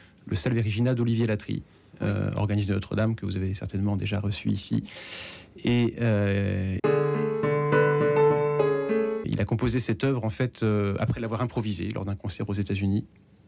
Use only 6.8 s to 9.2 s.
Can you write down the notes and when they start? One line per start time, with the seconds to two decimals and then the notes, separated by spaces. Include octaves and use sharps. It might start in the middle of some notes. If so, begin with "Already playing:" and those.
6.84 D3 G#4
7.14 A3
7.43 D3
7.72 D3 B4
8.01 D3
8.16 A4
8.30 D3
8.59 C#4 G#4
8.89 A3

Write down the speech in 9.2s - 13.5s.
il a composé cette œuvre, en fait, euh, après l'avoir improvisée lors d'un concert aux États-Unis.